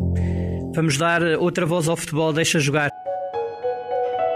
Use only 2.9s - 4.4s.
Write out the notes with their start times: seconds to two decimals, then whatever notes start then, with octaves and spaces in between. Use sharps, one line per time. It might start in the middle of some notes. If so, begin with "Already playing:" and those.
Already playing: F#5 G#5
3.06 C#5 F#5
3.34 A#4 G#5
3.62 B4 F#5
3.91 C#5 F#5
3.96 B4
4.13 F#5
4.19 E5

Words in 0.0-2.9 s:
Vamos dar outra voz ao futebol, deixa jogar.